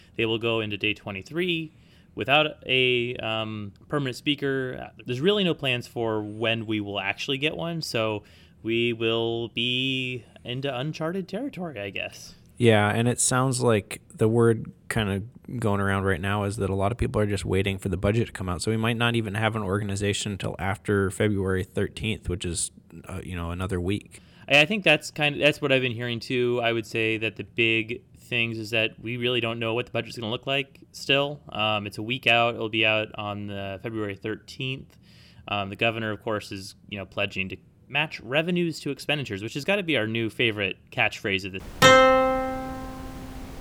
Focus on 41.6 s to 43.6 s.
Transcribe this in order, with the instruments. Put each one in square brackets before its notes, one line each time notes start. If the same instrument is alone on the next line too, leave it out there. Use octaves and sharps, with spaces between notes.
[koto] C4 C5